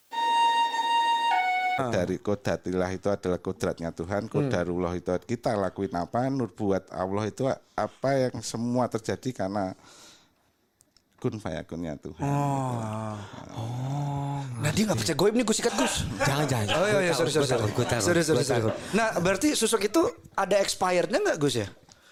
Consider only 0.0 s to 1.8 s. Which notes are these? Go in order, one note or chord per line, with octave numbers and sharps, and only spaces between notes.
A#5
A#5
F#5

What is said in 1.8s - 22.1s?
kodari kodatilah itu adalah kodratnya Tuhan kodarullah itu kita lakuin apa nur buat Allah itu apa yang semua terjadi karena kun fayakunnya Tuhan Oh. Nah dia nggak percaya goib nih Gus ikat Gus. Jangan jangan. Oh iya, iya sorry sorry sorry. gua takut, Sorry sorry sorry. Nah berarti susuk itu ada expirednya nggak Gus ya?